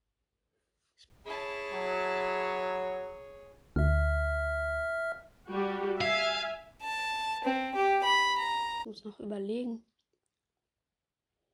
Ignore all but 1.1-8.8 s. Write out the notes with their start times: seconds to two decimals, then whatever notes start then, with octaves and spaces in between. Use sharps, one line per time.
1.26 E4 G#4 C#5 A5
1.73 F#3
3.76 D2 E5 F6
5.50 G3 F#4 G4
6.01 E5 F5 G#5
6.82 A5
7.44 C4
7.75 G4
8.04 B5
8.38 A#5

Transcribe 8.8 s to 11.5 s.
muss noch überlegen.